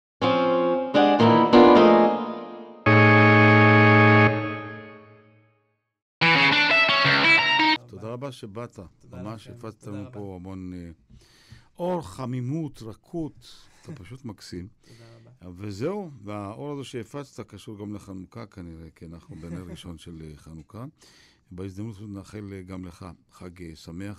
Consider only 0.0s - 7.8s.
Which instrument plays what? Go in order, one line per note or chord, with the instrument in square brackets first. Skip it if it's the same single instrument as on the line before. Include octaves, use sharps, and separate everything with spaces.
[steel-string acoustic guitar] F3 C4 C#4
G#3 D4 G4 G#4 F#5
A#2 D#3 E3 A3 A#3 E4
B3 D4 D#4 F4 G#4 A#4
F3 A3 A#3 G#4 D#5 F5
[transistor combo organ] A2 D#4 G#4 C#5
[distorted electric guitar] E3
C#3
D4
E5
C#4
C#2
E4
A#5
D#4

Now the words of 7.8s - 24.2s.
תודה רבה שבאת. תודה ממש לכם, הפצת לנו רבה. פה המון אה, אור, חמימות, רכות. אתה פשוט מקסים. תודה רבה. וזהו, והאור הזה שהפצת קשור גם לחנוכה כנראה, כי אנחנו בנר ראשון של אה, חנוכה. בהזדמנות הזאת נאחל אה, גם לך חג אה, שמח.